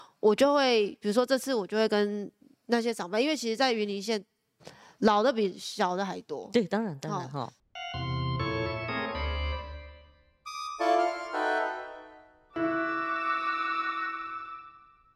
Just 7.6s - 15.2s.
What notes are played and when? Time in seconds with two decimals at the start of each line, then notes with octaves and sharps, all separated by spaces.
7.75 F5 F#5
7.94 E2 C3 C6
8.40 F2 A#2 E4 A4 C#5 C#6
8.66 E5
8.88 A3 C4 G#4 A#4 C#5 D#6
9.15 D2 C5 D5 B5
10.46 D6 D#6
10.80 E4 F4 A4 D5 A5 C#6
10.99 C6 F6
11.33 D#4 F#4 A4 B4 E5 G5
12.56 E4 F#4 D6 E6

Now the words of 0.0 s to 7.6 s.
我就会，比如说这次我就会跟那些长辈，因为其实，在云林县，老的比小的还多。对，当然当然哈。